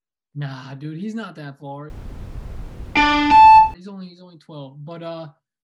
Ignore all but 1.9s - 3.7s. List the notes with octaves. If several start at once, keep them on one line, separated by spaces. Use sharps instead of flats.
D4
A5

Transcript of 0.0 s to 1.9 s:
Nah, dude, he's not that far.